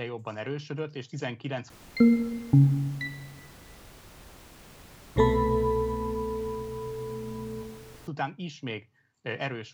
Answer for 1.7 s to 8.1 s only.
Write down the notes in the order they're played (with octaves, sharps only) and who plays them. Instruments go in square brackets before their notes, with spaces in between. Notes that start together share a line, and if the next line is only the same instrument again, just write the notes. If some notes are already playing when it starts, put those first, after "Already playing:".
[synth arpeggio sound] A#3 C7
C#3
B6
[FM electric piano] C2 B2 A3 A4 B5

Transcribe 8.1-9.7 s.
után is még erős